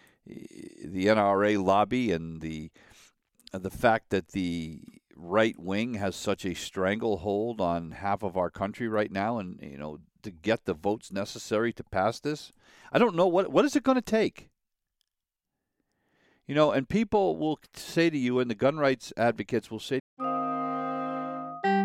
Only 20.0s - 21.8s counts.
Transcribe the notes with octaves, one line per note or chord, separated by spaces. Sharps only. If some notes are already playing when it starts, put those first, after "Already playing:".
D#3 C4 F5 D#6
G3 G4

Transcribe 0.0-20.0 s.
the NRA lobby and the Uh, the fact that the right wing has such a stranglehold on half of our country right now, and you know to get the votes necessary to pass this. I don't know what what is it going to take. You know, and people will say to you, and the gun rights advocates will say